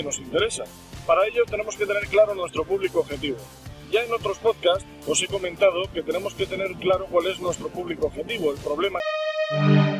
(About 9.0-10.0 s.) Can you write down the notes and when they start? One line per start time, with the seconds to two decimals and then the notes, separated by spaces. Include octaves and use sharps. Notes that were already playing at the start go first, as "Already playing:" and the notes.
Already playing: D#5
9.49 D3 G3 D4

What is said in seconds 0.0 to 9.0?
nos interesan. Para ello tenemos que tener claro nuestro público objetivo. Ya en otros podcasts os he comentado que tenemos que tener claro cuál es nuestro público objetivo, el problema